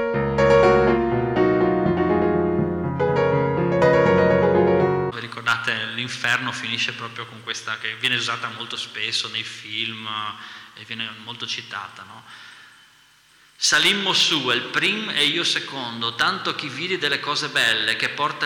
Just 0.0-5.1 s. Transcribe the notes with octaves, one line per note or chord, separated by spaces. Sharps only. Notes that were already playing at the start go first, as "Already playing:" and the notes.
Already playing: A#3 A#4 C#5
C#2
C#2 A#4 C#5
A#4 C#5
C#2 F#4 A#4
A#3 F4
B2
F#3 D#4 F#4
F#3 F4
F2 F4
D#4 F#4
G#3 F4 G#4
F4 G#4
F3
F2
C#3
G#4 B4
C#3
A#4 C#5
C#3
F3
C#5
C#3 B4 D#5
A#4 C#5
F#2 A#4 C#5
B4 D#5
C#3 A#4 C#5
G#4 B4
F#3 F4 G#4
A#4 C#5
C#3 F#4 A#4